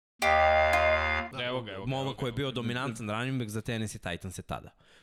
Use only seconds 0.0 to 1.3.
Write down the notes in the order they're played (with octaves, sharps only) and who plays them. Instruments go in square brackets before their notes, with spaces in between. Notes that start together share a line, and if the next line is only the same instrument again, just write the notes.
[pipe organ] D#2 F5 [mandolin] G4 [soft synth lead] D#5
[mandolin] F4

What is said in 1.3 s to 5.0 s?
Da, evo ga, evo ga. Momak koji je bio dominantan running back za Tennessee Titans je tada.